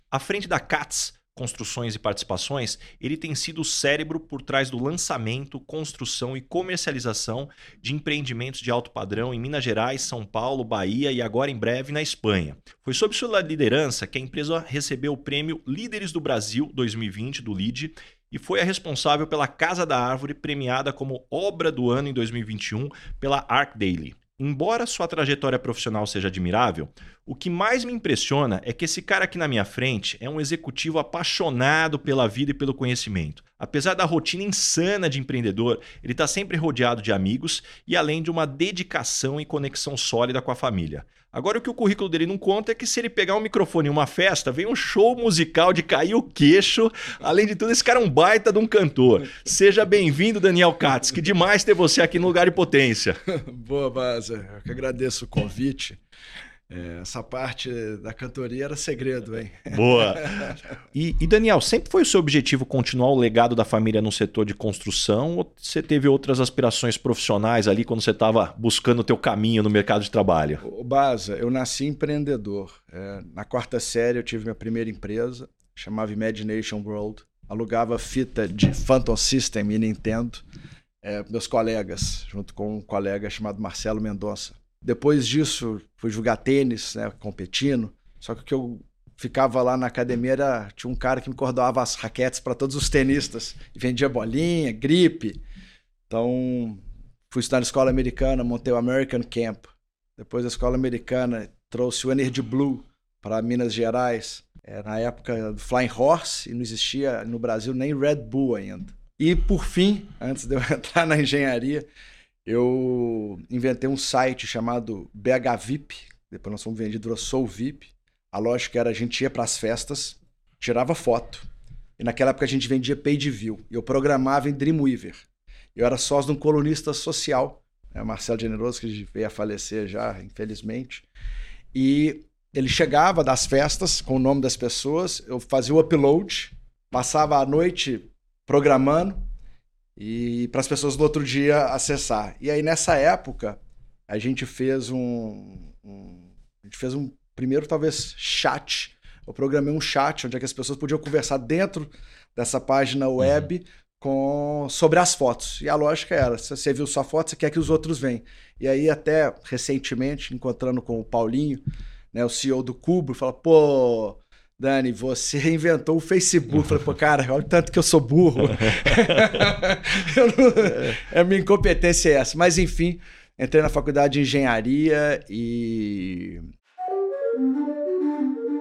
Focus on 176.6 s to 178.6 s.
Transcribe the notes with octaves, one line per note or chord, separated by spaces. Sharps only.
F#5
G4
C#5
A#4
C4
D4
D5
F#4
D4
C4
A#4
D4